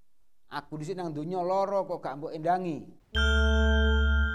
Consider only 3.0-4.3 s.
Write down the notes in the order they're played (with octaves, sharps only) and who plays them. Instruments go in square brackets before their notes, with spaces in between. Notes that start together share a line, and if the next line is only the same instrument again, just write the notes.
[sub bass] C#2 [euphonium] A3 [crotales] F6 G6 G7